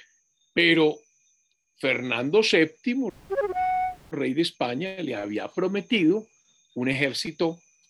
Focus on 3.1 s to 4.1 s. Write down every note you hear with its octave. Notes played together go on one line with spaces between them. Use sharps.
G4
C#5
G#4
F#4
F#5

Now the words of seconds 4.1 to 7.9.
rey de España, le había prometido un ejército